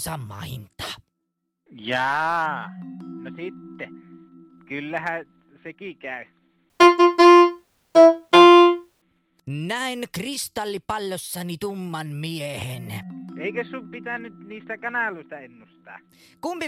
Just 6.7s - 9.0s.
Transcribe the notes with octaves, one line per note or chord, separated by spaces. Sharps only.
F4
F4
F4
E4
F4